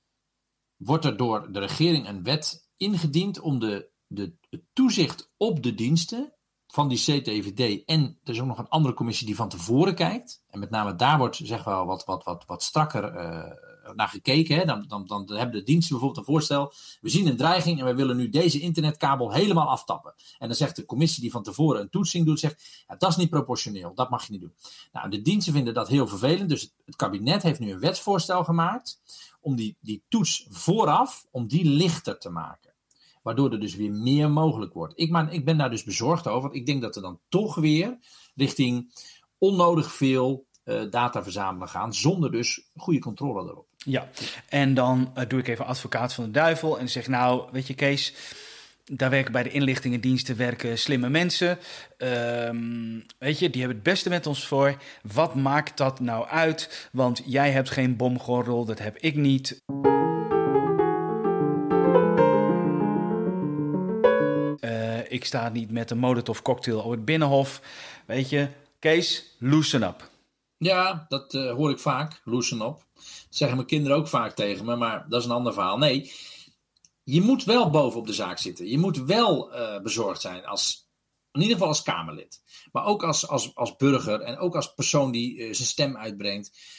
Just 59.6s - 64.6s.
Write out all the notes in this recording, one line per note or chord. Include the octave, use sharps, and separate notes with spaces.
C#3
C#3 G#4 A#4
E3
A3
E3 G4 A4
C#3
G#4
E3 G4
E3 F#4 G#4
E3
A3
F3 G4 A4
D3
D3
F3 G4 A4
F3 C5
A4 B4
G#3
D3 A#4 C5
G#3
F3
D3
G#3
F3
A3
F#3
D3
D3
F#3
A3
A3 B4 C#5
D3
D3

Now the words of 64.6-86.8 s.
Uh, ik sta niet met een Molotov cocktail op het binnenhof. Weet je, Kees, loosen up. Ja, dat uh, hoor ik vaak, loosen up. Dat zeggen mijn kinderen ook vaak tegen me, maar dat is een ander verhaal. Nee, je moet wel bovenop de zaak zitten. Je moet wel uh, bezorgd zijn als in ieder geval als Kamerlid, maar ook als, als, als burger en ook als persoon die uh, zijn stem uitbrengt.